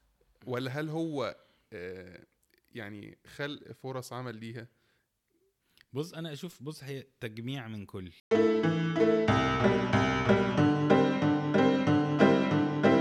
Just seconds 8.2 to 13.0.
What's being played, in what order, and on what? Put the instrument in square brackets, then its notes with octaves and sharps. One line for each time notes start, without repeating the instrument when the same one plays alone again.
[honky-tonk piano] A3 E4
E3
A3 E4
C2
B2 G3
C2
B2 G3
D3
G3 C4
D3
G3 C4
D3
G3 C4 E4
D3
G3 C4 E4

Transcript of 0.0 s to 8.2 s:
ولا هل هو آه، يعني خلق فرص عمل ليها؟ بص أنا أشوف بص هي تجميع من كل.